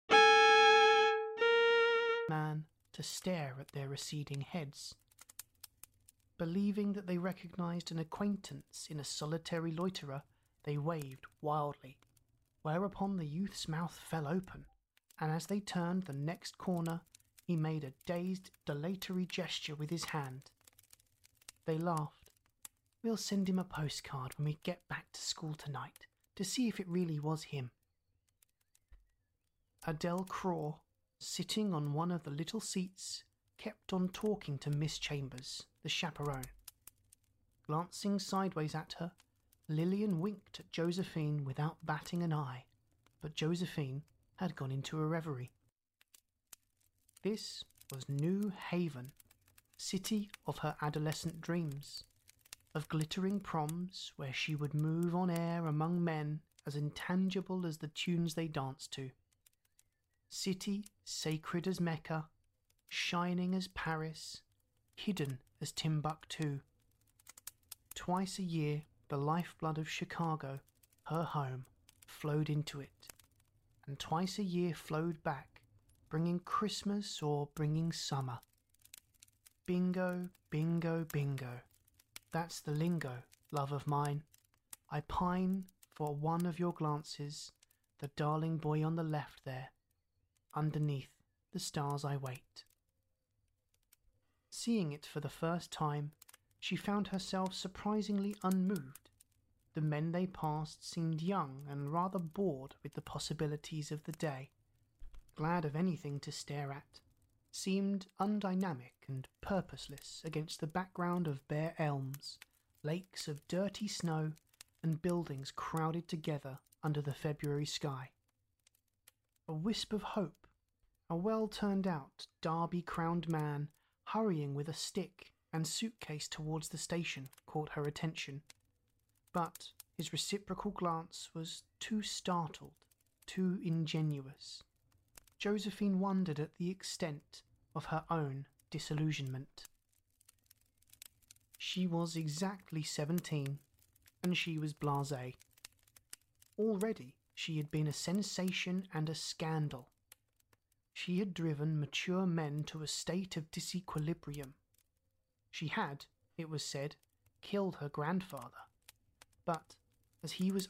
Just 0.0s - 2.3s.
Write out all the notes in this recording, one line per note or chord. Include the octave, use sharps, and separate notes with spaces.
A4 G#5
A#4